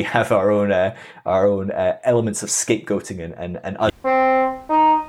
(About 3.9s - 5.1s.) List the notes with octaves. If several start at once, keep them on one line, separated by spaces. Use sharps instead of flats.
C4
D#4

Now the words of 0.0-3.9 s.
We have our own uh, our own uh, elements of scapegoating and and, and us